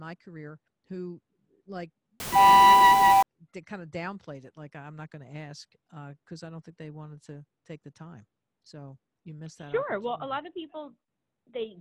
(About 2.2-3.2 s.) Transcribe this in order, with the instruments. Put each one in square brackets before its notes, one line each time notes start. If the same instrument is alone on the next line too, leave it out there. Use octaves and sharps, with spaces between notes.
[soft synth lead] G5 [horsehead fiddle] B5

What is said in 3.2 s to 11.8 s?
they kind of downplayed it. Like I'm not going to ask uh, because I don't think they wanted to take the time. So you missed that. sure well a lot of people they